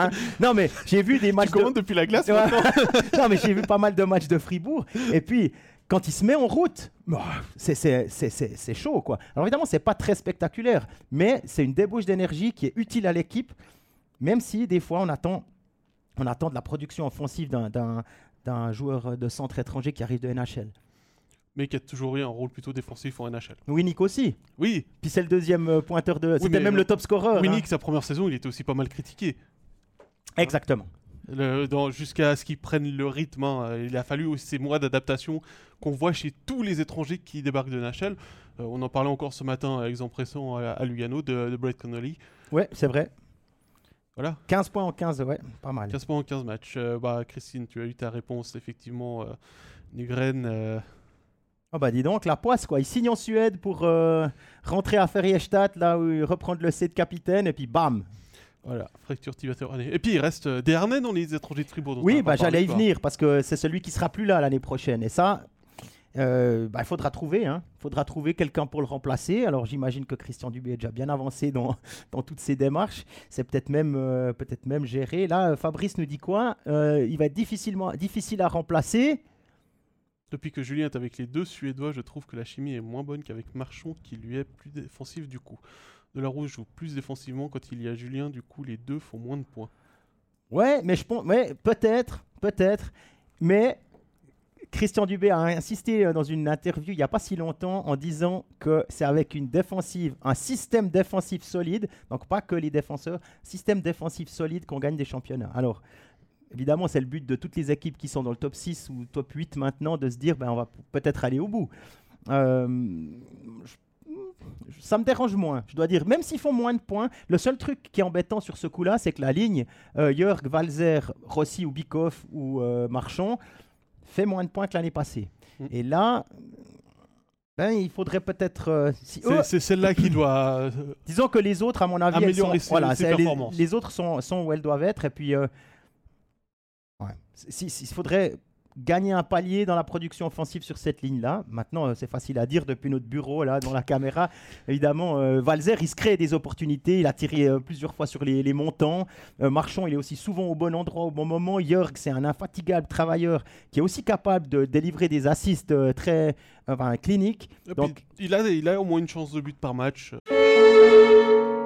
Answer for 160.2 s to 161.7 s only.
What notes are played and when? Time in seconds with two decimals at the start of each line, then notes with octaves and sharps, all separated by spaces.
160.30 C#4 A4
160.55 A#3
160.81 A#3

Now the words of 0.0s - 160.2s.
hein. Non, mais j'ai vu des Tu matchs. de- commandes depuis la glace maintenant non, mais j'ai vu pas mal de matchs de Fribourg. Et puis, quand il se met en route, bah, c'est chaud, quoi. Alors évidemment, c'est pas très spectaculaire, mais c'est une débauche d'énergie qui est utile à l'équipe, même si des fois on attend, on attend de la production offensive d'un- joueur de centre étranger qui arrive de NHL. Mais qui a toujours eu un rôle plutôt défensif en NHL. Winnick aussi. Oui, Puis c'est le deuxième euh, pointeur de. C'était mais même le- top scorer. hein. Winnick, sa première saison, il était aussi pas mal critiqué. Exactement. Jusqu'à ce qu'ils prennent le rythme, hein. il a fallu aussi ces mois d'adaptation qu'on voit chez tous les étrangers qui débarquent de NHL. Euh, on en parlait encore ce matin exemple récent à, à Lugano de, de Brett Connolly. Ouais, c'est vrai. Voilà, 15 points en 15, ouais, pas mal. 15 points en 15 matchs. Euh, bah, Christine, tu as eu ta réponse, effectivement. Euh, Nygren, euh, Oh bah dis donc, la poisse quoi. Il signe en Suède pour euh, rentrer à Ferriestadt, là où il reprend le C de capitaine, et puis bam voilà, fracture tibia Et puis il reste euh, Desharnais dans les étrangers de Fribourg. Oui, bah j'allais y venir, parce que c'est celui qui sera plus là l'année prochaine. Et ça, euh, bah, il faudra trouver, hein. Il faudra trouver quelqu'un pour le remplacer. Alors j'imagine que Christian Dubé est déjà bien avancé dans, dans toutes ses démarches. C'est peut-être même, euh, peut-être même géré. Là, Fabrice nous dit quoi? Euh, Il va être difficilement, difficile à remplacer. Depuis que Julien est avec les deux Suédois, je trouve que la chimie est moins bonne qu'avec Marchand, qui lui est plus défensif du coup. Delarose joue plus défensivement quand il y a Julien, du coup les deux font moins de points. Ouais, mais je pense, ouais, peut-être, peut-être, mais Christian Dubé a insisté euh, dans une interview il n'y a pas si longtemps en disant que c'est avec une défensive, un système défensif solide, donc pas que les défenseurs, système défensif solide qu'on gagne des championnats. Alors, évidemment, c'est le but de toutes les équipes qui sont dans le top 6 ou top 8 maintenant de se dire, ben, on va peut-être aller au bout. Euh, ça me dérange moins, je dois dire. Même s'ils font moins de points, le seul truc qui est embêtant sur ce coup-là, c'est que la ligne euh, Jörg, Walzer, Rossi ou Bikoff ou euh, Marchand fait moins de points que l'année passée. Mm. Et là, ben, il faudrait peut-être... euh, si C'est celle-là qui doit. euh, disons que les autres, à mon avis, Améliorer sont- ses- voilà, ses les, autres sont, sont où elles doivent être. Et puis, euh, ouais. Si- si- il faudrait gagner un palier dans la production offensive sur cette ligne-là. Maintenant, euh, c'est facile à dire depuis notre bureau, là, dans la caméra. Évidemment, euh, Valzer, il se crée des opportunités. Il a tiré euh, plusieurs fois sur les, les montants. Euh, Marchand, il est aussi souvent au bon endroit, au bon moment. Jörg, c'est un infatigable travailleur qui est aussi capable de délivrer des assists très enfin, cliniques. Donc, il, a, il a au moins une chance de but par match.